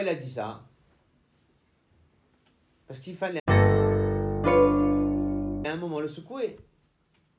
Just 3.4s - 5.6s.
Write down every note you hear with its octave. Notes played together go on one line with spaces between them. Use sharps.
G1 A#3 A4 A#6 C#7
D4 F4 B4 C#5